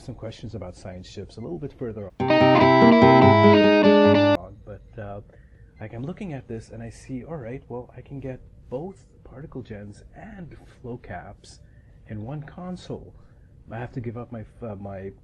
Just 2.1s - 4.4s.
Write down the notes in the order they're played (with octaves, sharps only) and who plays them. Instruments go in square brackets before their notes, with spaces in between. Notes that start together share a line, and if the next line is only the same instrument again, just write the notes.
[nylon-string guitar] C3
[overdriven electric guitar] D#4
[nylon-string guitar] C3
[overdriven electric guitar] F4
[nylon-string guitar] C3 [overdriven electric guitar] E4
[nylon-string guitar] A#3
[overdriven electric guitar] E4
[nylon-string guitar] C3
[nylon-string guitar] G#2 [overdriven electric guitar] E4
[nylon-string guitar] G#3
[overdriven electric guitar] D#4
[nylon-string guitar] G#3
[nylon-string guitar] G#3 [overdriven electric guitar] D4
[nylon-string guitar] G#2
[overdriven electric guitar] D4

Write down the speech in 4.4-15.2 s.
on, but uh, like I'm looking at this and I see, all right, well, I can get both particle gens and flow caps in one console. I have to give up my uh, my